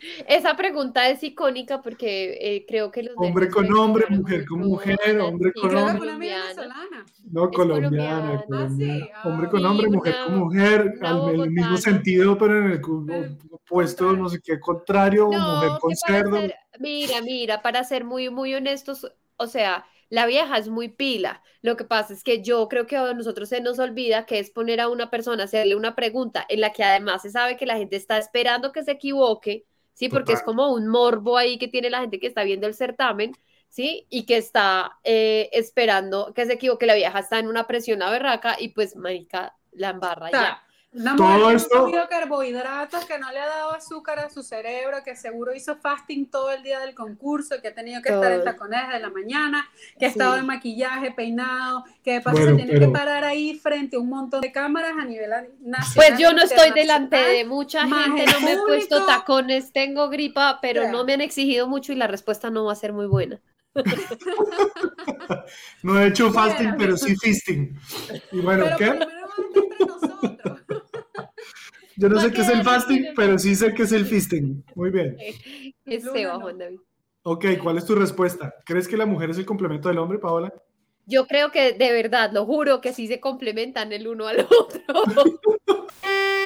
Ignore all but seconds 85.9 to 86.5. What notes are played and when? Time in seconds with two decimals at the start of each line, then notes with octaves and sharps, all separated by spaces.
86.04 G4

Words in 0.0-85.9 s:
Esa pregunta es icónica porque eh, creo que los Hombre con hombre, mujer con mujer, hombre con hombre. colombiana. No, colombiana, colombiana. colombiana. Ah, sí. Hombre con hombre, mujer con mujer, al el mismo sentido, pero en el opuesto, no sé qué, contrario, mujer con cerdo. ser, mira, mira, para ser muy, muy honestos, o sea, la vieja es muy pila. Lo que pasa es que yo creo que a nosotros se nos olvida que es poner a una persona, hacerle una pregunta en la que además se sabe que la gente está esperando que se equivoque, ¿sí? Porque es como un morbo ahí que tiene la gente que está viendo el certamen, ¿sí? Y que está eh, esperando que se equivoque. La vieja está en una presión a berraca y pues, marica, la embarra ya. Una Todo mujer que esto- no ha comido carbohidratos, que no le ha dado azúcar a su cerebro, que seguro hizo fasting todo el día del concurso, que ha tenido que estar en tacones de la mañana, que ha Sí. estado en maquillaje, peinado, que de paso Bueno, se tiene pero- que parar ahí frente a un montón de cámaras a nivel nacional. Pues yo no estoy delante de mucha gente, no me he puesto tacones, tengo gripa, pero no me han exigido mucho y la respuesta no va a ser muy buena. No he hecho fasting, pero sí fisting. Y bueno, Pero ¿qué? primero vamos entre nosotros. Yo no sé ¿Para qué es el fasting, pero sí sé qué es el fisting. Muy bien. Es Seba. Juan David. Ok, ¿cuál es tu respuesta? ¿Crees que la mujer es el complemento del hombre, Paola? Yo creo que de verdad, lo juro, que sí se complementan el uno al otro.